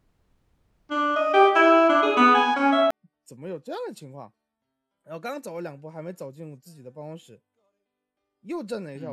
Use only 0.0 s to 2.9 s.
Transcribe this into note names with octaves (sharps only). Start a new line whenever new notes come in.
D4
D#5
G4
E4
D4
G#4
B3
G#5
C#4
E5